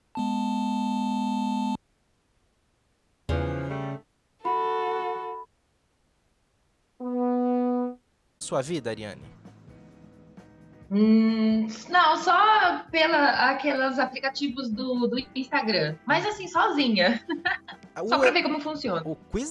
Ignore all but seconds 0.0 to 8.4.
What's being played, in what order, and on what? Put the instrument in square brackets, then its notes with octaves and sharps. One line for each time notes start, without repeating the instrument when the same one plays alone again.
[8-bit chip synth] G#3 B3 A5
[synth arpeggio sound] E2 [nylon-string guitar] C#3 [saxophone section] E3 F3
[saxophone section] G3 A3
[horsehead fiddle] F#4 [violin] A4 [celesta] B5
[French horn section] B3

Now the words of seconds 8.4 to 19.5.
sua vida, Ariane? Hum, não, só pela aqueles aplicativos do, do Instagram. Mas assim, sozinha. Só O- pra ver como funciona. O quiz